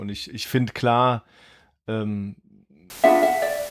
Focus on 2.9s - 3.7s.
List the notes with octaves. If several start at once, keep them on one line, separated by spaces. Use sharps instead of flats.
D4 F4 G#4 B4 E5 F#5
E5 F#5
D5 E5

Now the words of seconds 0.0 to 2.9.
Und ich ich finde klar, ähm,